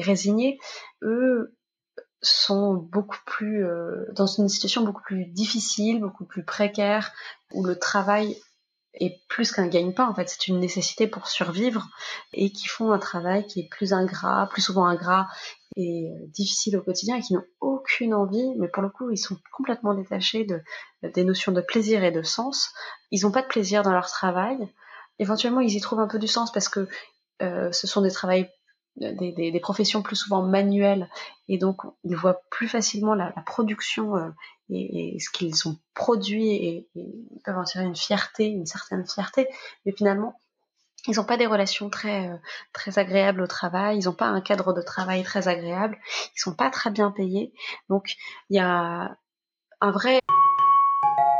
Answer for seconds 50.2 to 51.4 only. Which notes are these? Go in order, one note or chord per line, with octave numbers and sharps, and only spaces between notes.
C#6
C#6
G#5
F5